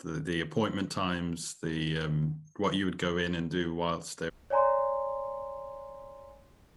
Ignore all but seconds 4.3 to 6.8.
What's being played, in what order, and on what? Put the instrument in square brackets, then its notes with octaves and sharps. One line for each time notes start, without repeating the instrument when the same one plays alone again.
[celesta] C#5 D5 G#5 A#5 C6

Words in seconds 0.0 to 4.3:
the the appointment times, the um, what you would go in and do whilst they